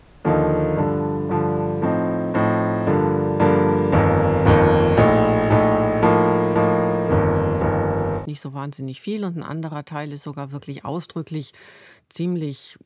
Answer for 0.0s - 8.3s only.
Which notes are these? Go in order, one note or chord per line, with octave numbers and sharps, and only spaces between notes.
D#2 D3 F3 A#3 D#4
G2 D3 F3
G2 D3 F3
A2 F3 C4 D#4
A2 F3 C4 D#4
G2 D3 F3 A#3
G2 D3 F3 A#3
G1 F2 D#3 A#3
G1 F2 D#3 A#3
A#1 A2 A3 D#4
A#1 A2 A3 D#4
A2 F3 A#3 D#4
A2 F3 A#3 D#4
G1 F2 D#3 A#3
G1 F2 D#3 A#3